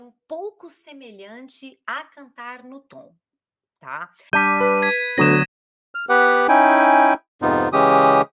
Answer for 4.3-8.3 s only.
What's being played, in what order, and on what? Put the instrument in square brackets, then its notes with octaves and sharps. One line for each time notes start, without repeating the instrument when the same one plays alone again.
[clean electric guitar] G3 D4 [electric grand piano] G6 [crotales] B6 D#7
[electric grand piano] B4
[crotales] G#6 B6
[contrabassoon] D2 [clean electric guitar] D3 F#3 B3 [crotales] A#6 E7
[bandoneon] F6
B3 G4 B4 F#5
C#4 D#4 E4 G5 G#5
F2 G#2 C3 B3 D#4 F4
C#3 E3 G#3 C#4 G4 D#6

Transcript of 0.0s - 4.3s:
um pouco semelhante a cantar no tom. Tá?